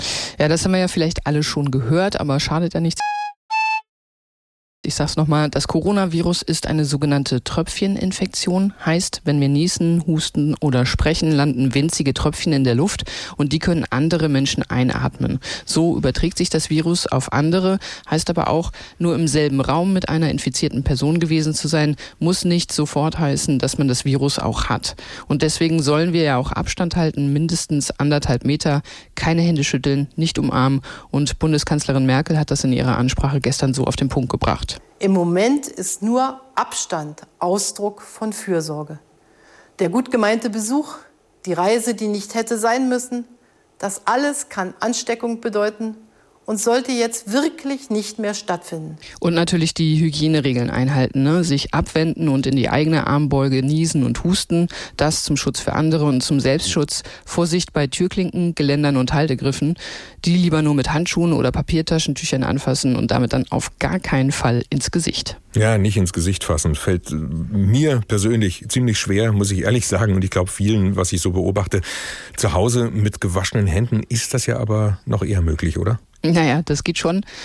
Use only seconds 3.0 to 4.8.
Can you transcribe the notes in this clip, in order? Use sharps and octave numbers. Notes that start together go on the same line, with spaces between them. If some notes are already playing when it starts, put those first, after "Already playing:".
Already playing: G#5
A5